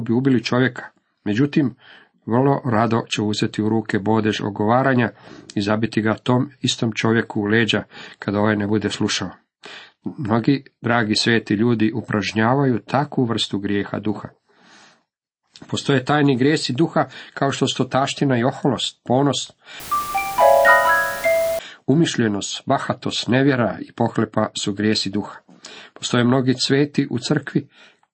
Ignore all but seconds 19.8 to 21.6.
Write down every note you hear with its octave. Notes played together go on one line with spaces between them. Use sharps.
D6
G5 D7
C#5 D5 E5 F5 G#5 B5
B5 D#6 F6 F#6 A#6
B5 E6 G#6
E5 C7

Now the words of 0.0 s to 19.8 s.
bi ubili čovjeka. Međutim, vrlo rado će uzeti u ruke bodež ogovaranja i zabiti ga tom istom čovjeku u leđa kada ovaj ne bude slušao. Mnogi dragi sveti ljudi upražnjavaju takvu vrstu grijeha duha. Postoje tajni grijesi duha kao što su taština i oholost, ponos,